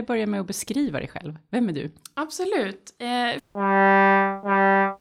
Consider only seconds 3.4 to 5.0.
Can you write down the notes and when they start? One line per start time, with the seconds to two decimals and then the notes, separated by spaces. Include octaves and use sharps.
3.58 G3
4.46 G3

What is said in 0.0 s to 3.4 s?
börja med att beskriva dig själv? Vem är du? Absolut. Eh,